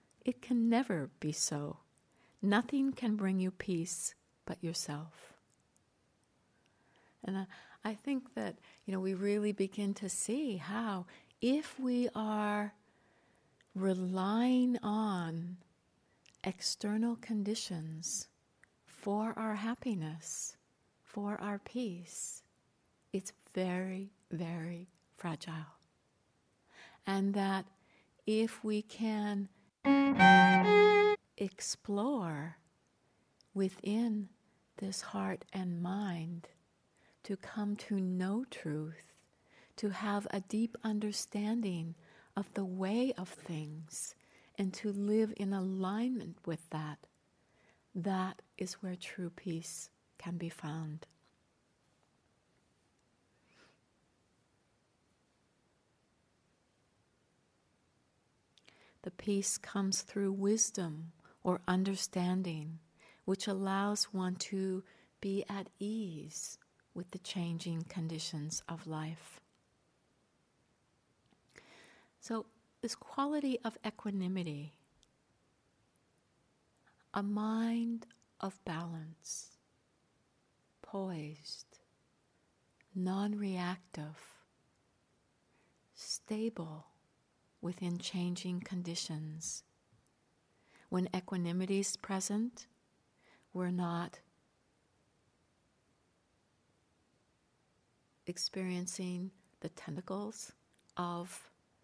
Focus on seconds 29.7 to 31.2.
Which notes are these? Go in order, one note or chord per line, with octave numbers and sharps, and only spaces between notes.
C#4
F#3 G5
G#4